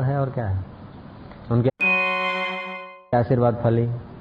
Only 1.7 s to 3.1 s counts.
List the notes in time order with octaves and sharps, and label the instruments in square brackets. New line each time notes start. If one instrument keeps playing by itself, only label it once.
[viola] F#3 C6 [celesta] D#7